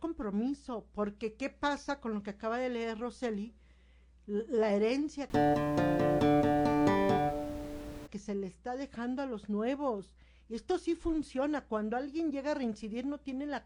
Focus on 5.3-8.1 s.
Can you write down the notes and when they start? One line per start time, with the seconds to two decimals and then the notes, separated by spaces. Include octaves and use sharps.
5.34 D3
5.56 D3
5.77 F3
5.99 D3
6.21 D3
6.43 D3
6.65 D4
6.87 G3
7.09 D3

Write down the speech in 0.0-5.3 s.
compromiso, porque ¿qué pasa con lo que acaba de leer Roseli? La herencia